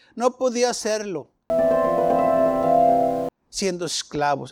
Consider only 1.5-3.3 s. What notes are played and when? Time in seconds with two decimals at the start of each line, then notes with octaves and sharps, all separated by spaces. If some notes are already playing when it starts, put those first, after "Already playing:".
Already playing: E3 B3 E5
1.58 C4 D5
1.71 C5
1.84 F3 C5
1.98 B4
2.10 C4 C5
2.19 E5
2.28 D5
2.37 C3
2.45 E5
2.61 E3 F5
2.88 C3